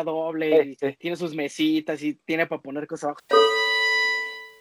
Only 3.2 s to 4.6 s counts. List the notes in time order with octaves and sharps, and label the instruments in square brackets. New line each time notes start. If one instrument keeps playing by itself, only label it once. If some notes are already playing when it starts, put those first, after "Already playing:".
[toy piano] A4 C#5 [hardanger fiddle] B5